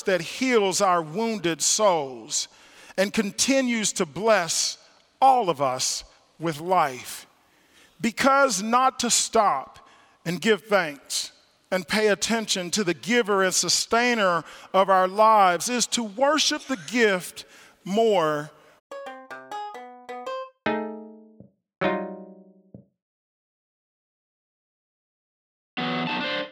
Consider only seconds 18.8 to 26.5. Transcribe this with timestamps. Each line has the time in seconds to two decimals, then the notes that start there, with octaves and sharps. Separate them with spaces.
18.91 C#5
19.06 C4
19.31 C3
19.51 G#4
19.74 B3
20.09 B3
20.26 C5
20.66 A3 D#4 G#4
21.81 F#3 G3 D#4 F4
25.78 E3 F#3 B3
26.07 F#2 D#3 B3 D#4 A5
26.20 D4 C5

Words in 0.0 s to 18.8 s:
that heals our wounded souls and continues to bless all of us with life. Because not to stop and give thanks and pay attention to the giver and sustainer of our lives is to worship the gift more